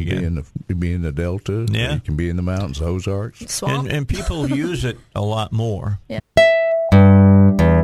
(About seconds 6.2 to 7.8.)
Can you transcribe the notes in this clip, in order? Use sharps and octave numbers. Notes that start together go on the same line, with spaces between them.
E5
G2
E2